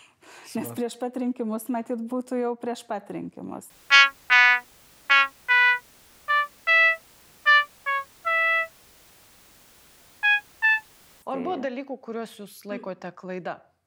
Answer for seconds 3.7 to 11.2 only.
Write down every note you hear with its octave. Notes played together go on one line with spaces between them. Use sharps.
C#4
B3
C#4
B4
D5
E5
D5
C#5
E5
G#5
A5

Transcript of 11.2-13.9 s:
O ar tai... buvo dalykų, kuriuos jūs laikote klaida